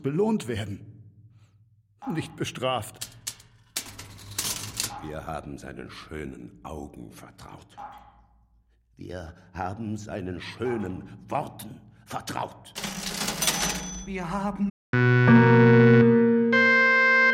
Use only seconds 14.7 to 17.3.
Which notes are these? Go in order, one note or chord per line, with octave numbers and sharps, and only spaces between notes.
B2
A#3
C5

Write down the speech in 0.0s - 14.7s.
belohnt werden, nicht bestraft. Wir haben seinen schönen Augen vertraut. Wir haben seinen schönen Worten vertraut. Wir haben